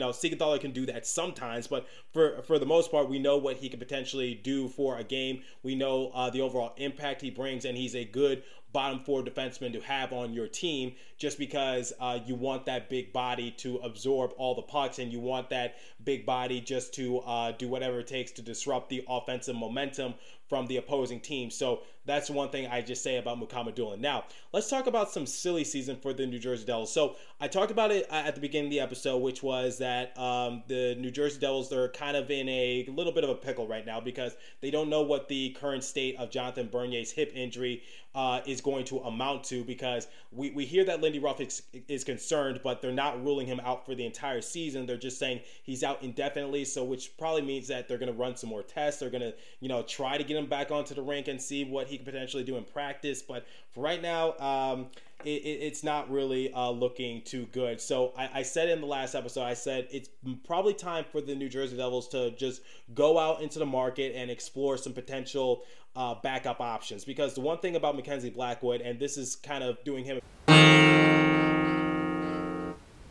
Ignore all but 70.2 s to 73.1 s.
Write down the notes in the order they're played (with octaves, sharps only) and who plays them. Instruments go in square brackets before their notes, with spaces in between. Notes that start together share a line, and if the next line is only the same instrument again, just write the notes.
[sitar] F2 D#3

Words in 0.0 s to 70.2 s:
know, Siegenthaler can do that sometimes, but for, for the most part, we know what he can potentially do for a game. We know uh, the overall impact he brings, and he's a good bottom four defenseman to have on your team just because uh, you want that big body to absorb all the pucks and you want that big body just to uh, do whatever it takes to disrupt the offensive momentum from the opposing team. So that's one thing I just say about Mukhamadullin. Now, let's talk about some silly season for the New Jersey Devils. So I talked about it at the beginning of the episode, which was that um, the New Jersey Devils, they're kind of in a little bit of a pickle right now because they don't know what the current state of Jonathan Bernier's hip injury uh, is going to amount to because we, we hear that Lindy Ruff is, is concerned, but they're not ruling him out for the entire season. They're just saying he's out indefinitely, so which probably means that they're going to run some more tests. They're going to, you know, try to get him back onto the rink and see what he could potentially do in practice. But for right now, um, it, it's not really uh, looking too good. So I, I, said in the last episode, I said it's probably time for the New Jersey Devils to just go out into the market and explore some potential uh, backup options. Because the one thing about Mackenzie Blackwood, and this is kind of doing him a